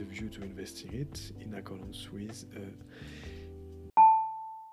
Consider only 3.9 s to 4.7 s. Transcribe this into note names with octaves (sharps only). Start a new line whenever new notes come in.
A5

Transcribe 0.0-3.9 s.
view to investing it in accordance with a